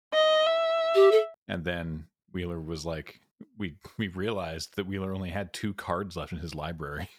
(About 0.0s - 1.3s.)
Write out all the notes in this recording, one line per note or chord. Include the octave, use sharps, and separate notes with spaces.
D#5
E5
G4
A4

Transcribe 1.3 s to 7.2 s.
And then Wheeler was like, we we realized that Wheeler only had two cards left in his library.